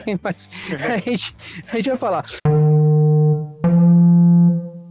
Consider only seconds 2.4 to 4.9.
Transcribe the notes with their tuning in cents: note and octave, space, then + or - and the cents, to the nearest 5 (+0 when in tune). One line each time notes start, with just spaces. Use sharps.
D#3 -40
F3 -25